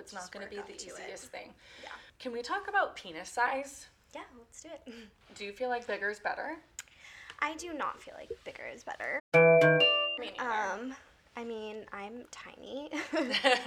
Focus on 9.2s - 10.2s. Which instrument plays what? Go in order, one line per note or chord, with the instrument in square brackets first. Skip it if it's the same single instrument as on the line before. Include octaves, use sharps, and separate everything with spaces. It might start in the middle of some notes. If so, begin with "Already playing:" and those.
[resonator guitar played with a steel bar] E3 [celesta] B4 D7
[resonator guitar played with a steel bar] D#3
[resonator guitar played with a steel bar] D5 [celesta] F7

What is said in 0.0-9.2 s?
It's not going to be the it. easiest thing. Yeah. Can we talk about penis size? Yeah, let's do it. Do you feel like bigger is better? I do not feel like bigger is better.